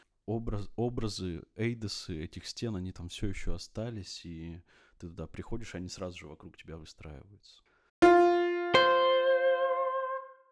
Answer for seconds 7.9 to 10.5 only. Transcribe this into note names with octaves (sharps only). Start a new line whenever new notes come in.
F4
C5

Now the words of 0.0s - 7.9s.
образ, образы, эйдосы этих стен, они там все еще остались, и ты туда приходишь, они сразу же вокруг тебя выстраиваются.